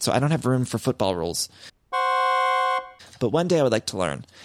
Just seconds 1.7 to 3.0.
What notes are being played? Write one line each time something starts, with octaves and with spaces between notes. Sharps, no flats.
C5 F#5 C6 C#6